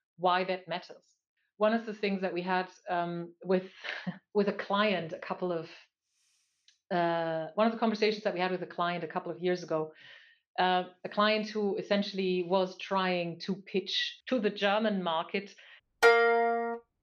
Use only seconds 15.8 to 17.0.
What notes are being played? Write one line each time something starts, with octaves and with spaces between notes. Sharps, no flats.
A#3 F5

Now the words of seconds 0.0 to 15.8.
why that matters. One of the things that we had um, with with a client a couple of uh, one of the conversations that we had with a client a couple of years ago, uh, a client who essentially was trying to pitch to the German market